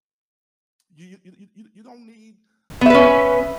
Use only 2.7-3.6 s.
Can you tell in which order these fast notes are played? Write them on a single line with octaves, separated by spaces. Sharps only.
B3 E5 B4 C#4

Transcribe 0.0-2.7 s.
You, you, you, you don't need